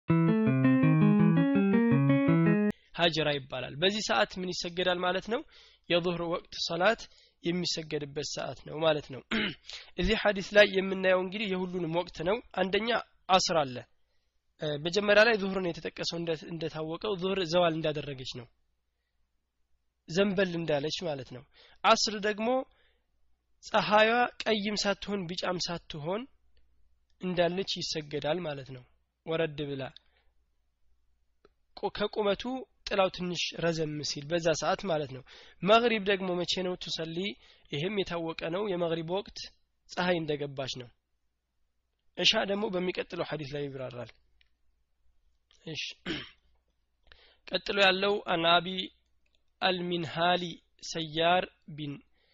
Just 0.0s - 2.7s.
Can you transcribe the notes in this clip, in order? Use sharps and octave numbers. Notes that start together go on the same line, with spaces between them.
E3
A3
C3
C4
D#3
G#3
E3
C#4
G3
A#3
C#3
C#4
E3
G#3